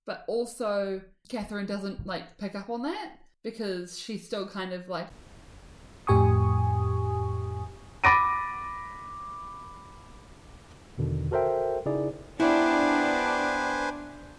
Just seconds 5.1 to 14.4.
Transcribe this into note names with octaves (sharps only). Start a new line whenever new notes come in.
F2 A2 G4 G#5 C#6 D#6
B5 D6 A6 A#6 D7 D#7
E2 B2 D3 D#3
F#4 A4 A#4 C5 E5 G5
C#3 D#4 E4 G#4 D5
B3 D4 E4 G4 B4 C5 G#5